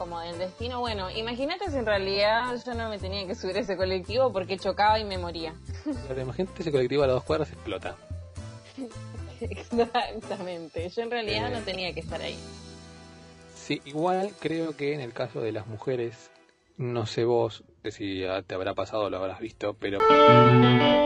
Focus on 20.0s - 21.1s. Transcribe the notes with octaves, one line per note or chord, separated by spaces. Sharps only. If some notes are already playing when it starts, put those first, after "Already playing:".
Already playing: A4
D4
B2
B2
B3
D4